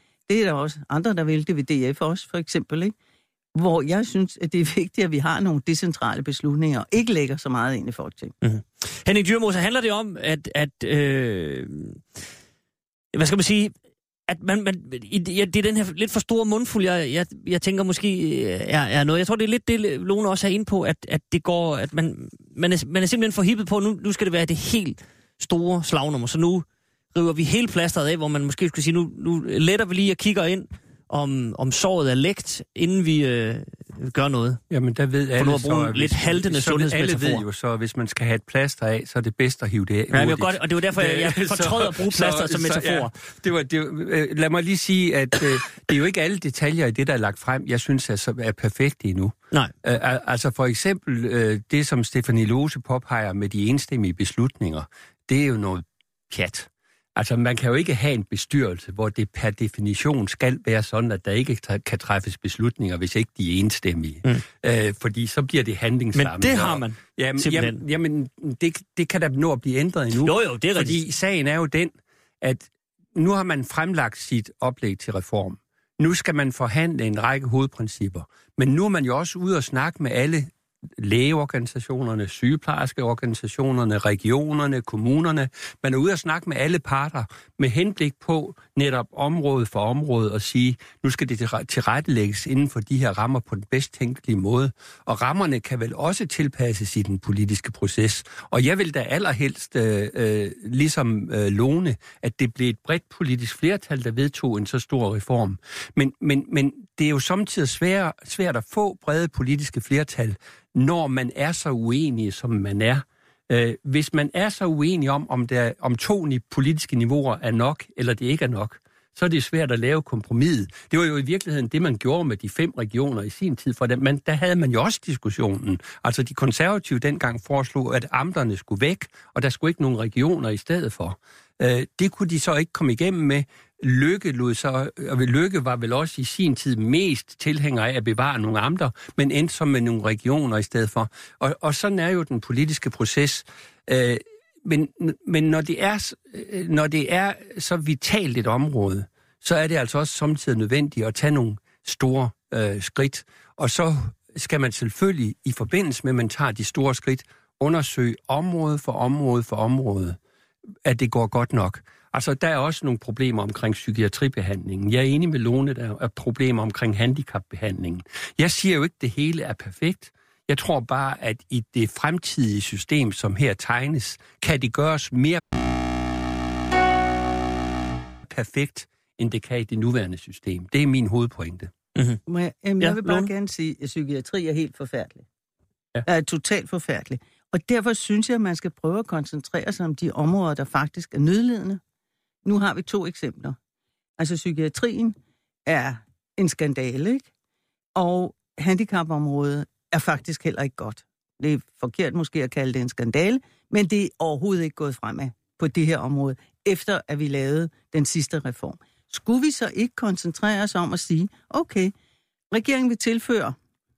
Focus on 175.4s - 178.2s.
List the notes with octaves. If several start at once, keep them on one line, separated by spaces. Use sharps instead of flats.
B1
F#4 C#5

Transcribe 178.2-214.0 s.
perfekt, end det kan i det nuværende system. Det er min hovedpointe. Må jeg, jamen, Ja, jeg vil bare Lone? gerne sige, at psykiatri er helt forfærdelig. Ja. Ja. Er totalt forfærdelig. Og derfor synes jeg, at man skal prøve at koncentrere sig om de områder, der faktisk er nødlidende. Nu har vi to eksempler. Altså psykiatrien er en skandale, ikke? Og handicapområdet er faktisk heller ikke godt. Det er forkert måske at kalde det en skandale, men det er overhovedet ikke gået fremad på det her område, efter at vi lavede den sidste reform. Skulle vi så ikke koncentrere os om at sige, okay, regeringen vil tilføre,